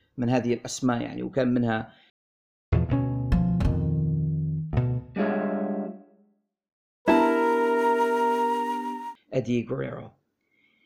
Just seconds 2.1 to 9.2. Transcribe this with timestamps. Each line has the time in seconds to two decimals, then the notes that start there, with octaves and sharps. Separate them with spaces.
2.72 E2 B2 F3
2.89 D2 B2 C#4
3.32 F3
3.60 F2 D#3
4.73 D2 B2
5.16 G3 G#3 D4 F4 C#5 E5
7.08 B3 D4 E4 G4 A#4 A5 A#5